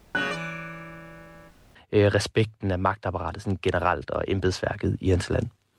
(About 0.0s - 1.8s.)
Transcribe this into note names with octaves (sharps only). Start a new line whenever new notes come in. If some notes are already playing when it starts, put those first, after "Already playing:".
A#2 C#3 F#3 F#6
E3 D5